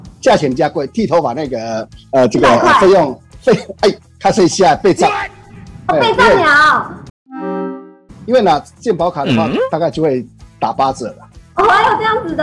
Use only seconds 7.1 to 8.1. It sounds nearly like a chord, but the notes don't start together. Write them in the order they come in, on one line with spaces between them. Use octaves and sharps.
C4 D#4 F#3 G4